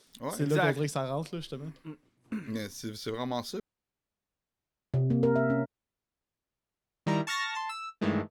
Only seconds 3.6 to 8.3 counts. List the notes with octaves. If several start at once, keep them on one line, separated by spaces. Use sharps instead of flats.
C3
A#3
A#4
E5
C#4
D#3 G3 E4 A#5
A5 C#6 F6 A6 A#6
A5 C6
E6
G2 D#3 E3 G#3 A3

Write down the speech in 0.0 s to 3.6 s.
ouais, c'est là qu'on dirait que ça rentre, là, justement. c'est c'est vraiment ça.